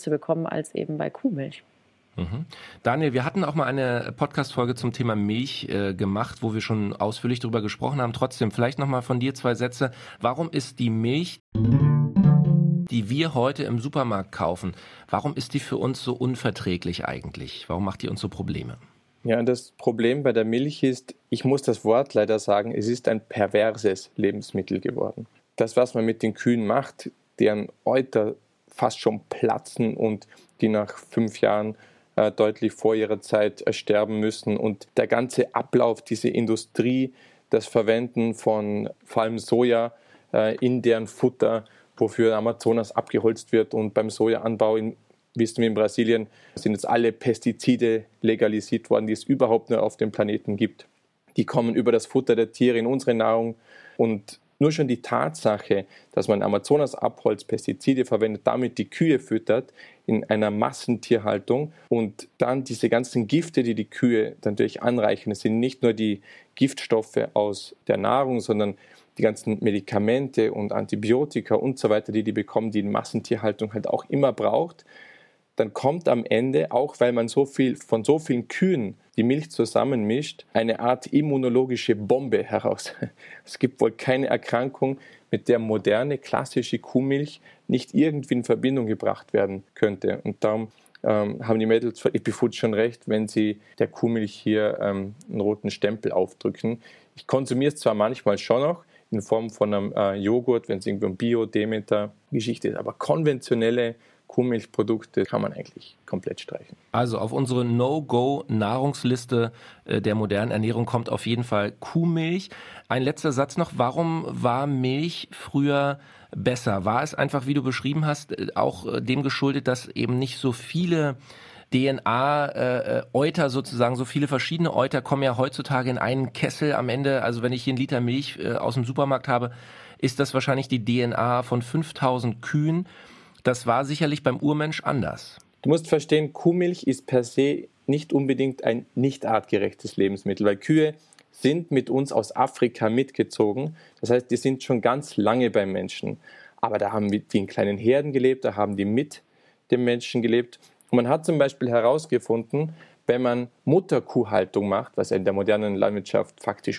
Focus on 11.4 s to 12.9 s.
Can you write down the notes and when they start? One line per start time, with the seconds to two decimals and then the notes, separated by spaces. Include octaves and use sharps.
11.55 A2
11.64 A#2
11.72 C#3
11.80 A#2 D3
12.16 G3
12.23 D3 F3
12.44 D3 F3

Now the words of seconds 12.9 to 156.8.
die wir heute im Supermarkt kaufen, warum ist die für uns so unverträglich eigentlich? Warum macht die uns so Probleme? Ja, das Problem bei der Milch ist, ich muss das Wort leider sagen, es ist ein perverses Lebensmittel geworden. Das, was man mit den Kühen macht, deren Euter fast schon platzen und die nach fünf Jahren äh, deutlich vor ihrer Zeit äh, sterben müssen und der ganze Ablauf, diese Industrie, das Verwenden von vor allem Soja äh, in deren Futter, wofür Amazonas abgeholzt wird und beim Sojaanbau in wissen wir in Brasilien, sind jetzt alle Pestizide legalisiert worden, die es überhaupt nur auf dem Planeten gibt. Die kommen über das Futter der Tiere in unsere Nahrung und nur schon die Tatsache, dass man Amazonas abholzt, Pestizide verwendet, damit die Kühe füttert in einer Massentierhaltung und dann diese ganzen Gifte, die die Kühe natürlich anreichen, es sind nicht nur die Giftstoffe aus der Nahrung, sondern die ganzen Medikamente und Antibiotika und so weiter, die die bekommen, die die Massentierhaltung halt auch immer braucht dann kommt am Ende, auch weil man so viel von so vielen Kühen die Milch zusammenmischt, eine Art immunologische Bombe heraus. Es gibt wohl keine Erkrankung, mit der moderne klassische Kuhmilch nicht irgendwie in Verbindung gebracht werden könnte. Und darum ähm, haben die Mädels von Epifood schon recht, wenn sie der Kuhmilch hier ähm, einen roten Stempel aufdrücken. Ich konsumiere es zwar manchmal schon noch in Form von einem äh, Joghurt, wenn es irgendwie um Bio-Demeter-Geschichte ist, aber konventionelle Kuhmilchprodukte kann man eigentlich komplett streichen. Also auf unsere No-Go-Nahrungsliste äh, der modernen Ernährung kommt auf jeden Fall Kuhmilch. Ein letzter Satz noch. Warum war Milch früher besser? War es einfach, wie du beschrieben hast, äh, auch äh, dem geschuldet, dass eben nicht so viele DNA-Euter äh, sozusagen, so viele verschiedene Euter kommen ja heutzutage in einen Kessel am Ende. Also wenn ich hier einen Liter Milch äh, aus dem Supermarkt habe, ist das wahrscheinlich die DNA von 5000 Kühen. Das war sicherlich beim Urmensch anders. Du musst verstehen, Kuhmilch ist per se nicht unbedingt ein nicht artgerechtes Lebensmittel, weil Kühe sind mit uns aus Afrika mitgezogen. Das heißt, die sind schon ganz lange beim Menschen. Aber da haben die in kleinen Herden gelebt, da haben die mit dem Menschen gelebt. Und man hat zum Beispiel herausgefunden, wenn man Mutterkuhhaltung macht, was in der modernen Landwirtschaft faktisch